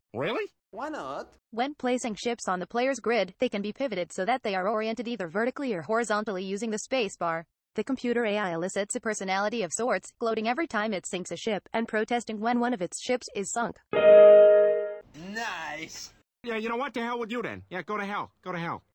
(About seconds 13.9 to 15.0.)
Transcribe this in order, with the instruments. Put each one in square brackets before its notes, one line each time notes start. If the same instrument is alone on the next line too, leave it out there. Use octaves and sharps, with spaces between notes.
[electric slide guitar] G#4 A#4 D#5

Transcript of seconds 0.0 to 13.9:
Really? Why not? When placing ships on the player's grid, they can be pivoted so that they are oriented either vertically or horizontally using the spacebar. The computer AI elicits a personality of sorts, gloating every time it sinks a ship, and protesting when one of its ships is sunk.